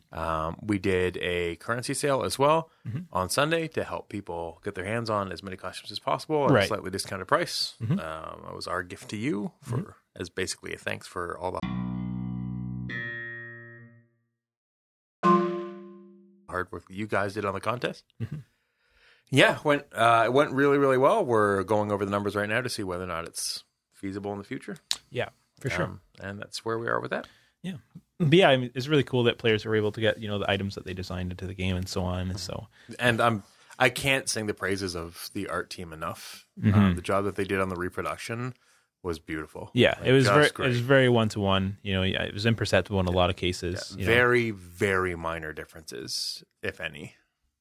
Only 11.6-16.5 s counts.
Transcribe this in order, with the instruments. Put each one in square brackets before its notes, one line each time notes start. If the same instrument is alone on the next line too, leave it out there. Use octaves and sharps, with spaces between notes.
[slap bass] B1
A#2
[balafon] F3 G3 F4 C6 D6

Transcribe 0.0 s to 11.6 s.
Um, we did a currency sale as well Mhm. on Sunday to help people get their hands on as many costumes as possible at a Right. Mm-hmm. slightly discounted price. Um, that was our gift to you for as basically a thanks for all the